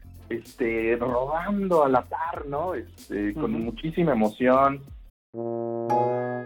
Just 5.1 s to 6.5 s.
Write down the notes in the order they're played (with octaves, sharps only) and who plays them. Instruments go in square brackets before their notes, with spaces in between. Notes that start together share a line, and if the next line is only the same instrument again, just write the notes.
[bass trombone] A#2
[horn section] B2 [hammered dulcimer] G#4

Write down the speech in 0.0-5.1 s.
este, rodando a la par, ¿no? Este, con muchísima emoción.